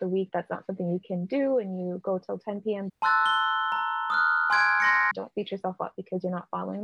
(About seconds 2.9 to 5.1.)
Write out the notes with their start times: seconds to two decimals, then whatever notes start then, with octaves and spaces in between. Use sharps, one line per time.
3.02 A5 C6 E6 F#6 A6
3.26 G7
3.72 A#5
4.10 D#6 F6 F#6
4.50 G#5 C6 F#6 G#6 D7
4.80 C6 A#6 C#7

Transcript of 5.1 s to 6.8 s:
don't beat yourself up because you're not following